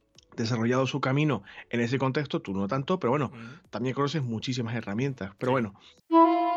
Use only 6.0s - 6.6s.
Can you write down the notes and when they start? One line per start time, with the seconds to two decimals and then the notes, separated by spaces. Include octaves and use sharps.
6.11 E4
6.25 F4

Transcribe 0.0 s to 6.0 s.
desarrollado su camino en ese contexto, tú no tanto, pero bueno, también conoces muchísimas herramientas. Pero bueno,